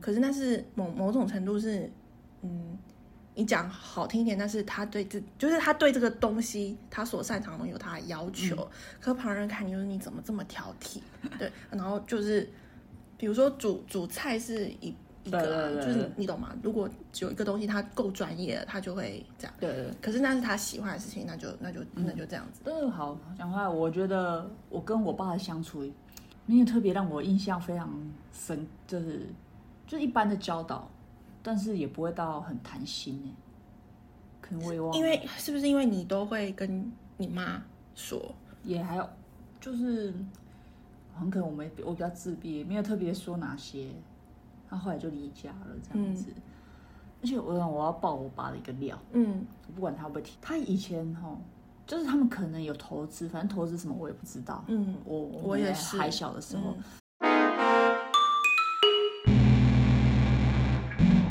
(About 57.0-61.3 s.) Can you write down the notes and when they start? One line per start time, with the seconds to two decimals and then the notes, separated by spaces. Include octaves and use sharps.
57.22 A3 B3 D#4 F4 G#4
57.57 A#3 C4 A#4
58.14 D6
58.44 D#7
58.58 E6
58.83 G#4
59.26 C2 B2 G#3 B3
60.99 G1 E3 F#3 A#3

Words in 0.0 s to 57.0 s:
可是那是某某种程度是，嗯，你讲好听一点，但是他对这就是他对这个东西，他所擅长的有他的要求。嗯、可旁人看你就是你怎么这么挑剔，对。然后就是比如说煮煮菜是一。一个、啊，对对对对，就是你懂吗？如果有一个东西他够专业了，他就会这样。对，对，对。可是那是他喜欢的事情，那就那就那就这样子。嗯，好，讲话，我觉得我跟我爸的相处，没有特别让我印象非常深，就是就一般的教导，但是也不会到很谈心呢。可能我也忘了，因为是不是因为你都会跟你妈说？也还有，就是很可能我们我比较自闭，没有特别说哪些。他后来就离家了，这样子。嗯、而且我我要爆我爸的一个料，嗯，我不管他会不会提。他以前哈，就是他们可能有投资，反正投资什么我也不知道。嗯，我我也是还小的时候，嗯、